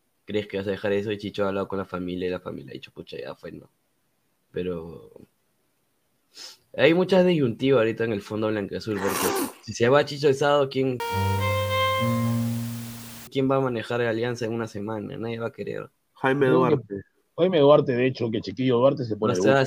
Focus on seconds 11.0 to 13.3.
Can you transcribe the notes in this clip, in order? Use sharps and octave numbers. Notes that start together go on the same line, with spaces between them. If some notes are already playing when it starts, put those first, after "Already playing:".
Already playing: A#4
G2
C5
C5
A#2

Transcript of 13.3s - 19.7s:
¿quién va a manejar Alianza en una semana? Nadie va a querer. Jaime Duarte. Jaime Duarte, de hecho, que Chiquillo Duarte se pone O de sea, último.